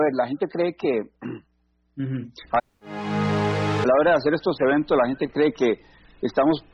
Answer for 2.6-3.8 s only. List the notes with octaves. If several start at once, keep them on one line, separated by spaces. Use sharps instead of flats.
G#2 D#3 G#3 G#4
A4